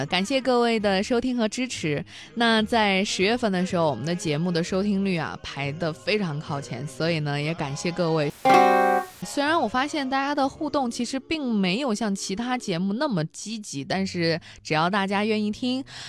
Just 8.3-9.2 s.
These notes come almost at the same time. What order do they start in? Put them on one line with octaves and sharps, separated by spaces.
C4 G3 F#4